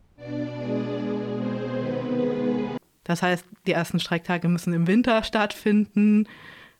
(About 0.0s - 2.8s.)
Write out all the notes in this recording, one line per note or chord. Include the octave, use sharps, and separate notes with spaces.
B2 D4 D5
G#3 G#4
B2
C4 C5
C3 D#3 B3 B4
G#3 G#4